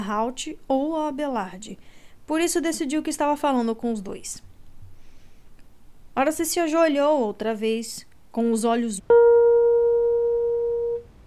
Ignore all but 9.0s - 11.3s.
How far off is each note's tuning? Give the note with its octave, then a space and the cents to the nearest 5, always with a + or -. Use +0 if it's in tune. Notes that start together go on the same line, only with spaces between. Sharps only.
A#4 +15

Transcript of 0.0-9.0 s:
Halt ou a Abelard, por isso decidiu que estava falando com os dois. Ora se ajoelhou outra vez, com os olhos